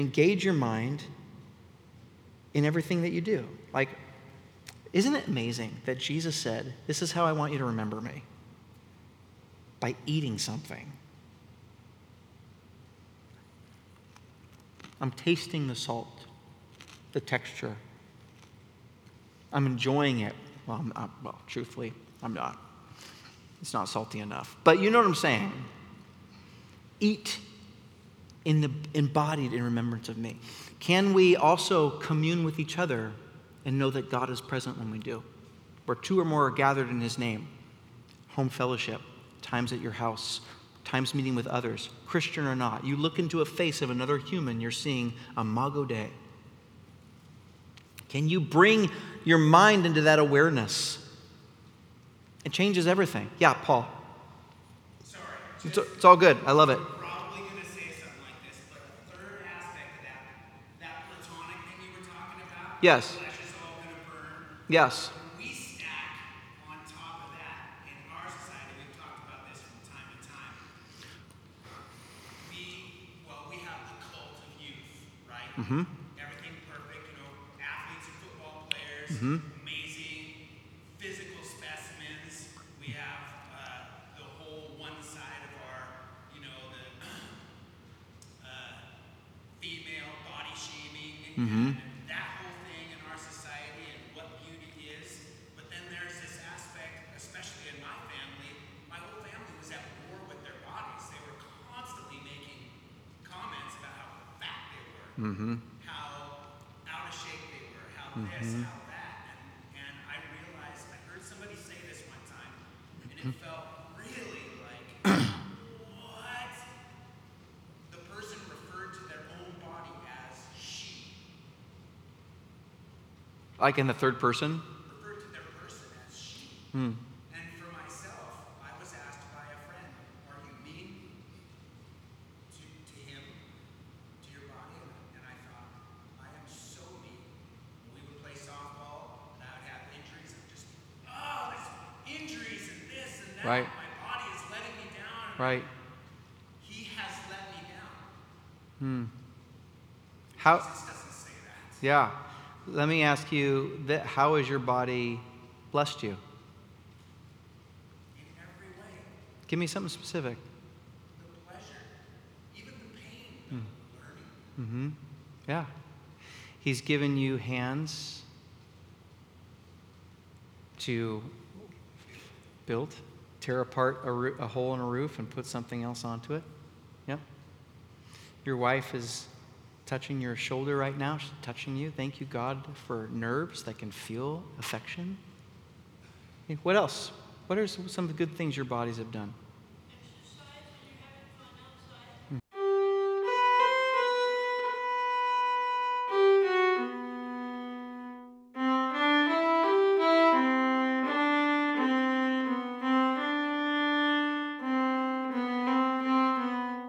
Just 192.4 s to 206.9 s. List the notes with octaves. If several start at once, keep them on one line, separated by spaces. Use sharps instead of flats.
G4
B4
C5
B4
B4
G4
F#4
B3
C4
D4
E4
G4
E4
C4
D4
C4
B3
C4
D4
C4
B3
C4
C4
B3